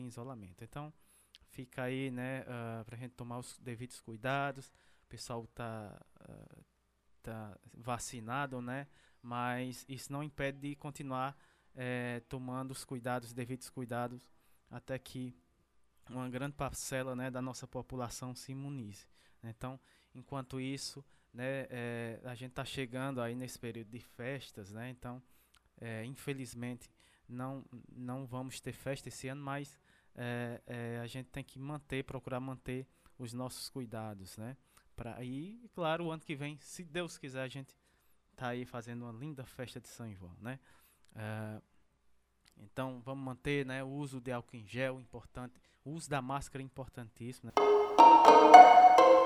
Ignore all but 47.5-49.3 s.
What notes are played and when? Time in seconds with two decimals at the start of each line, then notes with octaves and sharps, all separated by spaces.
47.57 G#4
47.98 E4 A#5
48.25 A3 A#3 D#4
48.54 F#5
48.98 E4 C5